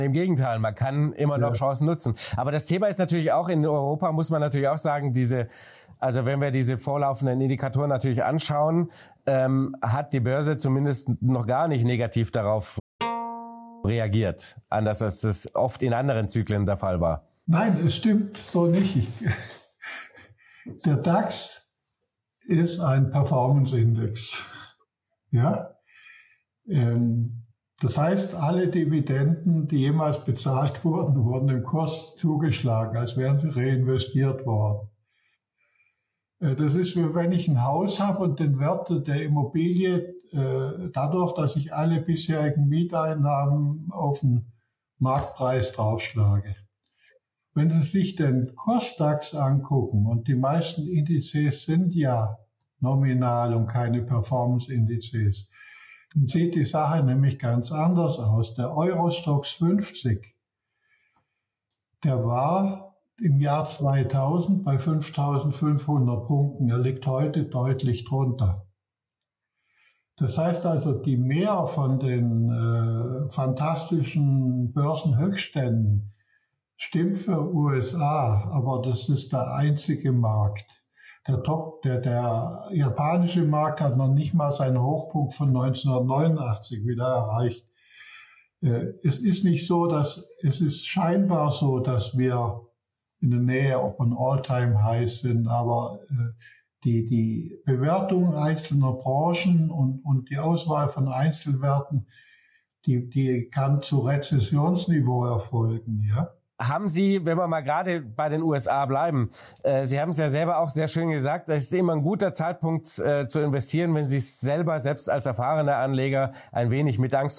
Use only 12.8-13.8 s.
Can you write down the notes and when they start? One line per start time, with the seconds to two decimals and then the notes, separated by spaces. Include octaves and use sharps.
13.01 A#3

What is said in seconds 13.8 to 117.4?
reagiert, anders als das oft in anderen Zyklen der Fall war. Nein, es stimmt so nicht. Ich, der DAX ist ein Performance-Index. Ja? Ähm, das heißt, alle Dividenden, die jemals bezahlt wurden, wurden im Kurs zugeschlagen, als wären sie reinvestiert worden. Äh, das ist wie wenn ich ein Haus habe und den Wert der Immobilie äh, dadurch, dass ich alle bisherigen Mieteinnahmen auf den Marktpreis draufschlage. Wenn Sie sich den Kurs-DAX angucken, und die meisten Indizes sind ja nominal und keine Performance-Indizes, dann sieht die Sache nämlich ganz anders aus. Der Eurostox 50, der war im Jahr 2000 bei 5500 Punkten. Er liegt heute deutlich drunter. Das heißt also, die Mehr von den äh, fantastischen Börsenhöchstständen Stimmt für USA, aber das ist der einzige Markt. Der Top, der, der japanische Markt hat noch nicht mal seinen Hochpunkt von 1989 wieder erreicht. Äh, es ist nicht so, dass, es ist scheinbar so, dass wir in der Nähe von All-Time-Highs sind, aber äh, die, die Bewertung einzelner Branchen und, und die Auswahl von Einzelwerten, die, die kann zu Rezessionsniveau erfolgen, ja. Haben Sie, wenn wir mal gerade bei den USA bleiben, äh, Sie haben es ja selber auch sehr schön gesagt, es ist immer ein guter Zeitpunkt äh, zu investieren, wenn Sie es selber selbst als erfahrener Anleger ein wenig mit Angst